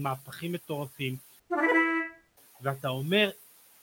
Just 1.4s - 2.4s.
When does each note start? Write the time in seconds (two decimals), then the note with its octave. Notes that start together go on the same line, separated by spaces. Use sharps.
1.50 F4
1.56 D4
1.62 E4
1.67 B4
1.73 E4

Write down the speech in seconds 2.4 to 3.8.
ואתה אומר,